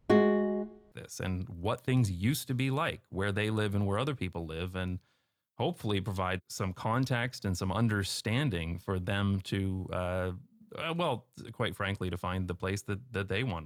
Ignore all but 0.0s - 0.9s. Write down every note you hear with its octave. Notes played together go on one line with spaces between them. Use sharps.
G#3 F#4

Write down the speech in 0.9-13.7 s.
this and what things used to be like where they live and where other people live and hopefully provide some context and some understanding for them to uh, uh, well quite frankly to find the place that, that they want